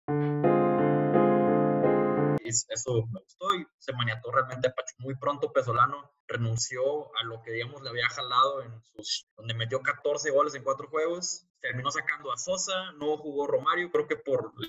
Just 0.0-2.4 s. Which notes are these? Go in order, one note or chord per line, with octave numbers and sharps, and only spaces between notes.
D3
G#3 C4 F4 G#4
D3
G#3 C4 F4 G#4
D3
G#3 C4 F4 G#4
D3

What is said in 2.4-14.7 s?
y eso me gustó y se maniató realmente Muy pronto Pesolano renunció a lo que, digamos, le había jalado en sus, donde metió 14 goles en cuatro juegos, terminó sacando a Sosa, no jugó Romario, creo que por